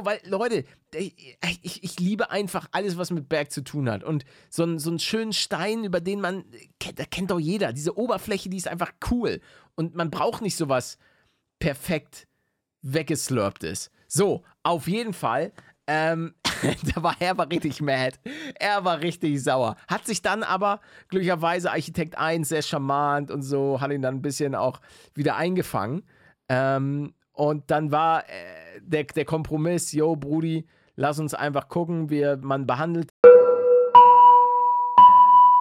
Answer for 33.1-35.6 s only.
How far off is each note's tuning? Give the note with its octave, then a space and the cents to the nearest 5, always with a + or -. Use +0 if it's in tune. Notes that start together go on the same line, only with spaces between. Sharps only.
B4 -5
B5 -20
B5 +0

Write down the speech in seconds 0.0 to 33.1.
weil, Leute, ich, ich, liebe einfach alles, was mit Berg zu tun hat. Und so, ein, so einen schönen Stein, über den man, da kennt doch jeder. Diese Oberfläche, die ist einfach cool. Und man braucht nicht sowas perfekt weggeslurptes. So, auf jeden Fall. Ähm, da war er war richtig mad. Er war richtig sauer. Hat sich dann aber glücklicherweise Architekt 1 sehr charmant und so, hat ihn dann ein bisschen auch wieder eingefangen. Ähm, und dann war äh, der, der Kompromiss, yo, Brudi, lass uns einfach gucken, wir, man behandelt